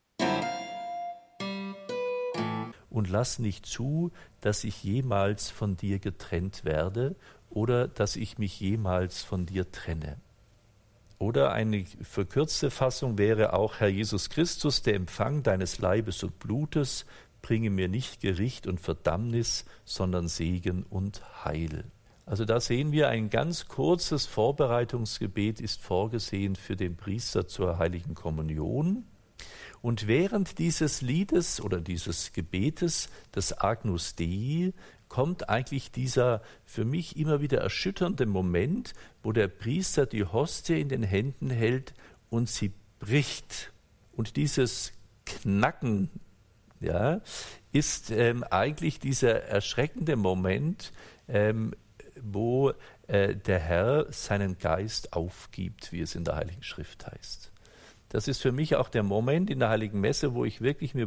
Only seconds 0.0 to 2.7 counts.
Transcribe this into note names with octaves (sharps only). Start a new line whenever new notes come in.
F#2 D3 G3 C4 C#4 E4
F5
G3
B4
A2 E3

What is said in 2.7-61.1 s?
und lass nicht zu, dass ich jemals von dir getrennt werde oder dass ich mich jemals von dir trenne. Oder eine verkürzte Fassung wäre auch, Herr Jesus Christus, der Empfang deines Leibes und Blutes bringe mir nicht Gericht und Verdammnis, sondern Segen und Heil. Also da sehen wir, ein ganz kurzes Vorbereitungsgebet ist vorgesehen für den Priester zur heiligen Kommunion. Und während dieses Liedes oder dieses Gebetes des Agnus Dei kommt eigentlich dieser für mich immer wieder erschütternde Moment, wo der Priester die Hostie in den Händen hält und sie bricht. Und dieses Knacken, ja, ist ähm, eigentlich dieser erschreckende Moment, ähm, wo äh, der Herr seinen Geist aufgibt, wie es in der Heiligen Schrift heißt. Das ist für mich auch der Moment in der Heiligen Messe, wo ich wirklich mir